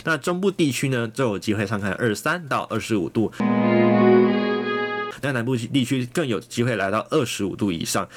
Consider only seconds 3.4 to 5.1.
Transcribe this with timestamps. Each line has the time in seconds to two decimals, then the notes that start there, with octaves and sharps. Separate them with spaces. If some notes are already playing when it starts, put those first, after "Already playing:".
Already playing: A#2 G#3 B3
3.58 F4
3.93 F#4
4.28 G#4
4.63 G#4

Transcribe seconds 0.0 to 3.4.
那中部地区呢，就有机会上看二十三到二十五度。